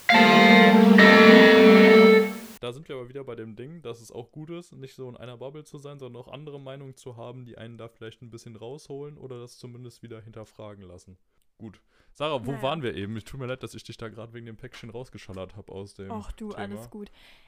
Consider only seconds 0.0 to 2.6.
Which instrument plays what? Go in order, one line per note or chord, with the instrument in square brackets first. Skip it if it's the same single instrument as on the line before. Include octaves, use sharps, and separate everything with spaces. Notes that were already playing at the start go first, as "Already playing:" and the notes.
[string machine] G3 A3 A#3 [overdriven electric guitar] F5 A5
[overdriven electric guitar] A4 D#5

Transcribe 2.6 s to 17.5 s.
da sind wir aber wieder bei dem Ding, dass es auch gut ist, nicht so in einer Bubble zu sein, sondern auch andere Meinungen zu haben, die einen da vielleicht ein bisschen rausholen oder das zumindest wieder hinterfragen lassen. Gut. Sarah, wo Naja. waren wir eben? Ich tut mir leid, dass ich dich da gerade wegen dem Päckchen rausgeschallert habe aus dem. Ach du, Thema. alles gut.